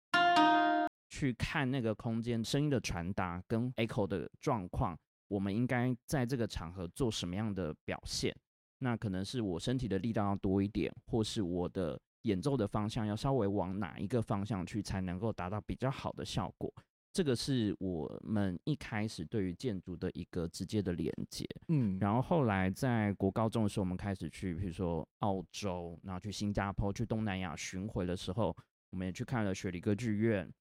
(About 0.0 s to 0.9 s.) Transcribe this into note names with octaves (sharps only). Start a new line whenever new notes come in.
F4
D#4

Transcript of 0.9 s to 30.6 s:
去看那个空间声音的传达跟 echo 的状况。我们应该在这个场合做什么样的表现？那可能是我身体的力道要多一点，或是我的演奏的方向要稍微往哪一个方向去，才能够达到比较好的效果。这个是我们一开始对于建筑的一个直接的连接，嗯，然后后来在国高中的时候，我们开始去，比如说澳洲，然后去新加坡，去东南亚巡回的时候，我们也去看了雪梨歌剧院，